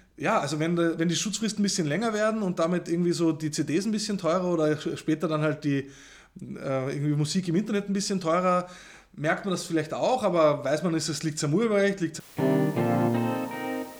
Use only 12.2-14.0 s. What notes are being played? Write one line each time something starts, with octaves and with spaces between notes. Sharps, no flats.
C3 D#3 G3 D4
A#2 D3 F3 C4 F4 A4
C4 D#4 A4 C5
C4 D#4 A#4